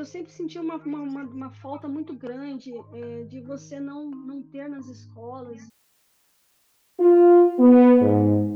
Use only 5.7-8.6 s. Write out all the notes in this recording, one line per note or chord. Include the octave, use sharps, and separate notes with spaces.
F4
B3
G#2